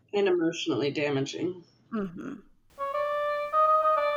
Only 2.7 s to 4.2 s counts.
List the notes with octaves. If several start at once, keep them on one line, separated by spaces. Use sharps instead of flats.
C#5
D5
D#5
D#5
D#5
D5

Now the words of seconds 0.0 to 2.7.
And emotionally damaging. Mm-hmm.